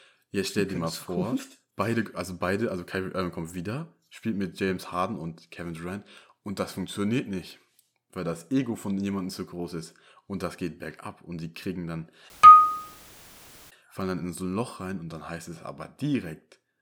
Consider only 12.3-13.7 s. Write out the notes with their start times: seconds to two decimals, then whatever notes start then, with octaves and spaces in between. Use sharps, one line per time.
12.43 D#6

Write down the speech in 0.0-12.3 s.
Jetzt stell dir mal vor, Zukunft? Beide, also beide, also Kyrie Irving kommt wieder, spielt mit James Harden und Kevin Durant und das funktioniert nicht, weil das Ego von jemandem zu groß ist und das geht bergab und die kriegen dann,